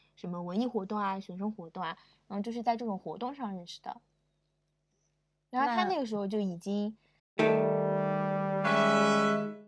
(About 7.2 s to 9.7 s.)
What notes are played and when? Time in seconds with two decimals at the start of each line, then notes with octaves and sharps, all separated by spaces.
7.39 D#3 G3 A3
8.65 G#3 C#4 B4 E5